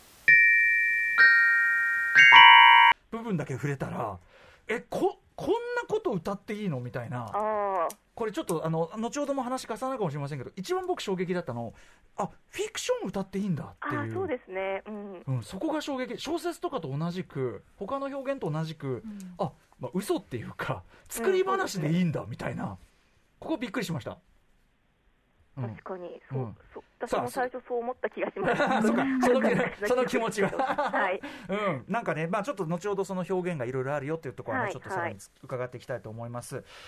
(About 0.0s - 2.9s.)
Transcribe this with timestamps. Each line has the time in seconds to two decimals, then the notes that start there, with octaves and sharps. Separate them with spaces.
0.28 A6 A#6 D7
1.18 F6 G6 A#6
2.15 G6 G#6 A#6 C7 C#7 F7
2.32 A#5 B5 C#6 B6 D7 F#7